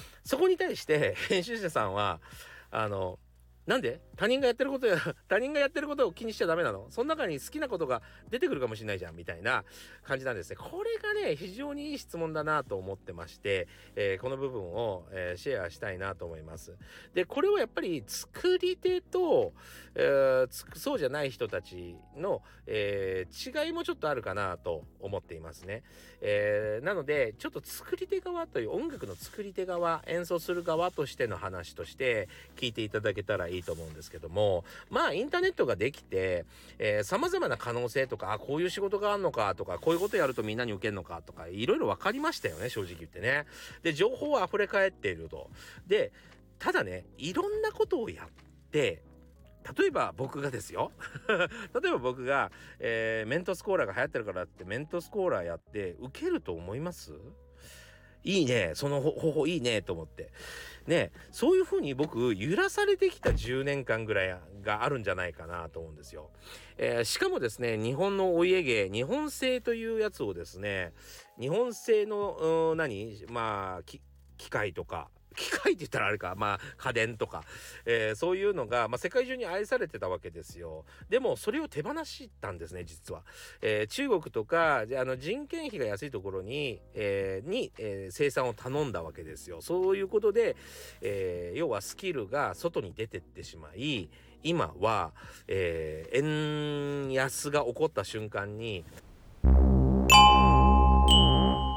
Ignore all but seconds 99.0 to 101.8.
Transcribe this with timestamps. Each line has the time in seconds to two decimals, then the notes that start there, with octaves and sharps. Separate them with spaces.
99.44 C2
100.10 G#5 C6 E7
101.08 F#7 G7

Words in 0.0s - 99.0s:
そこに対して編集者さんはあのなんで？他人がやってることや、 他人がやってることを気にしちゃダメなの？その中に好きなことが出てくるかもしれないじゃんみたいな感じなんですね。これがね、非常にいい質問だなと思ってまして、えー、この部分を、えー、シェアしたいなと思います。で、これはやっぱり作り手と、えー、そうじゃない人たちの、え違いもちょっとあるかなと思っていますね。えなので、ちょっと作り手側という音楽の作り手側、演奏する側としての話として聞いていただけたらいいいいと思うんですけども、まあインターネットができて、えー、様々な可能性とか、あ、こういう仕事があるのかとか、こういうことやるとみんなに受けるのかとか、いろいろ分かりましたよね、正直言ってね。で、情報は溢れ返っていると。で、ただね、いろんなことをやって、例えば僕がですよ例えば僕が、えー、メントスコーラが流行ってるからってメントスコーラやって受けると思います？いいね。その方法いいね。と思って。ね、そういうふうに僕、揺らされてきた10年間ぐらいがあるんじゃないかなと思うんですよ。えー、しかもですね、日本のお家芸、日本製というやつをですね、日本製の、何まあ、機械とか、機械って言ったらあれか、まあ家電とか、えー、そういうのが、まあ、世界中に愛されてたわけですよ。でもそれを手放したんですね、実は。えー、中国とか、あの人件費が安いところに、えー、に、え生産を頼んだわけですよ。そういうことで、え要はスキルが外に出てってしまい、今は、えー、円安が起こった瞬間に、